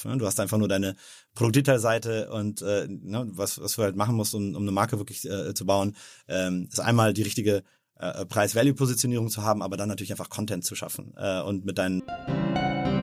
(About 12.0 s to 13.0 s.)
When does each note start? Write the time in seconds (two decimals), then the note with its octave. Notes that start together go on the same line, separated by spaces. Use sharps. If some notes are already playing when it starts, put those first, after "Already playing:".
Already playing: C4
12.08 F5
12.27 C#3 E3 G3 C4
12.56 F#5
12.85 G3 C4